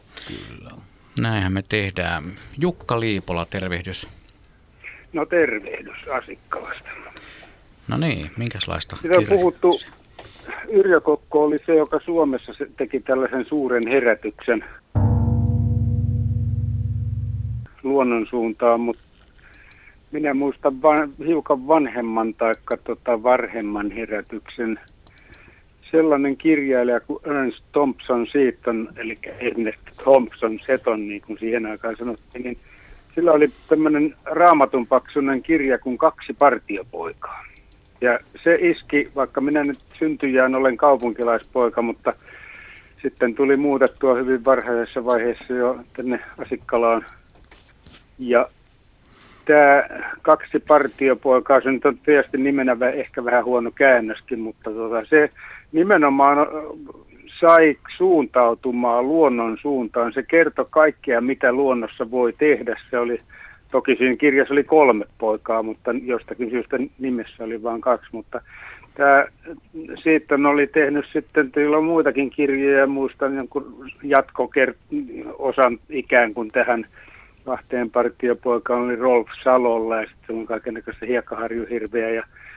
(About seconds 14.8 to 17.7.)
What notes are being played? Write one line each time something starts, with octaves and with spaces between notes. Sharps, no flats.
C#2 G2 A#2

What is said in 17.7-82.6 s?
luonnon suuntaan, mutta minä muistan van, hiukan vanhemman tai tota varhemman herätyksen. Sellainen kirjailija kuin Ernst Thompson Seaton, eli Ernest Thompson Seton, niin kuin siihen aikaan sanottiin, niin sillä oli tämmöinen raamatun paksunen kirja kuin Kaksi partiopoikaa. Ja se iski, vaikka minä nyt syntyjään olen kaupunkilaispoika, mutta sitten tuli muutettua hyvin varhaisessa vaiheessa jo tänne Asikkalaan. Ja tämä kaksi partiopoikaa, se nyt on tietysti nimenä ehkä vähän huono käännöskin, mutta tota, se nimenomaan sai suuntautumaan luonnon suuntaan. Se kertoi kaikkea, mitä luonnossa voi tehdä. Se oli Toki siinä kirjassa oli kolme poikaa, mutta jostakin syystä nimessä oli vain kaksi, mutta tämä siitä oli tehnyt sitten, teillä on muitakin kirjoja, muistan jonkun jatko-osan ikään kuin tähän kahteen partiopoikaan oli Rolf Salolla ja sitten on kaikenlaista hiekkaharjuhirveä ja